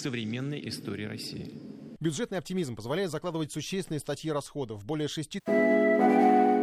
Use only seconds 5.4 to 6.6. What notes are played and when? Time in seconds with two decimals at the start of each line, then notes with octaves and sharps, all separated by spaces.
5.47 G#3 B3 D4 F4 G#4 E5
5.99 G#3 B3 D4 F4 G#4 F#5
6.09 G5
6.20 F#5